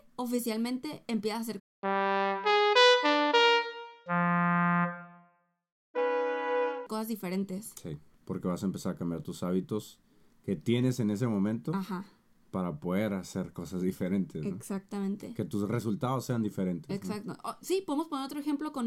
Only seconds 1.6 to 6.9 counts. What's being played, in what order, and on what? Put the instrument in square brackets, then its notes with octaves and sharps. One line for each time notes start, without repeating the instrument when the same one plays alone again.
[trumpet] G3
G#4
B4
D4
A#4
[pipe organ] F3
[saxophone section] C#4 D#4 B4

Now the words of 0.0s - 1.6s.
oficialmente empieza a hacer